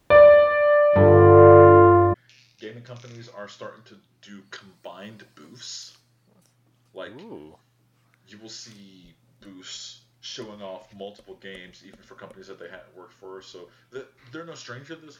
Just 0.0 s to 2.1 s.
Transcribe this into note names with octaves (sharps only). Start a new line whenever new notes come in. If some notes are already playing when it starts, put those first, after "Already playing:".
D5
G2 D3 F4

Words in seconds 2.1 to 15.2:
gaming companies are starting to do combined booths. Like Ooh. you will see booths showing off multiple games, even for companies that they hadn't worked for. So the, they're no stranger to this.